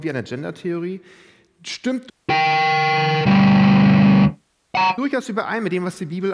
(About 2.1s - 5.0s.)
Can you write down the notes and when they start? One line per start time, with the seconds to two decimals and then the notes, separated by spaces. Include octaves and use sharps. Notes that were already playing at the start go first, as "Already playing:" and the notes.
2.30 A#4 G5
3.26 D2 G3
4.75 F#5 A#5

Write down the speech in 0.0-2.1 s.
wie einer Gender-Theorie, stimmt